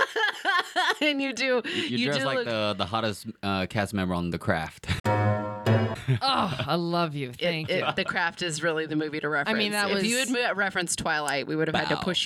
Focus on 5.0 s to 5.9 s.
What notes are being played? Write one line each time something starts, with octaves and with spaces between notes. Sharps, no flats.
G#2
A2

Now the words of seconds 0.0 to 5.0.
and you do You, you, dress do like look. the the hottest uh, cast member on The Craft.